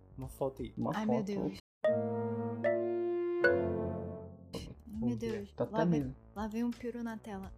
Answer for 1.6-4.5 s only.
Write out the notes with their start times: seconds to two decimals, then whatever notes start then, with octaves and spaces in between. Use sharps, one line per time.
1.84 A2 A#3 D#5
2.64 F4 D5 E5
3.44 F#1 F2 A3 B4 C#5 F#6